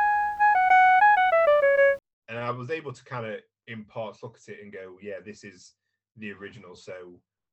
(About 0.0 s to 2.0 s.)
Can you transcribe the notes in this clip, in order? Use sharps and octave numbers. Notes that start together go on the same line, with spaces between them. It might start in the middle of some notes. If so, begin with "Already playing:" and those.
Already playing: G#5
G#5
F#5
F#5
G#5
F#5
E5
D5
C#5
C#5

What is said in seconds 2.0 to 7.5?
and I was able to kind of in parts look at it and go, yeah, this is the original, so